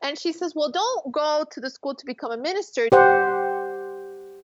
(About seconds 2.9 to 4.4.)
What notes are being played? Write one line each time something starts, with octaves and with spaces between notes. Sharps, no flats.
G4 C5 F#5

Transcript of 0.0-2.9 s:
And she says, Well, don't go to the school to become a minister.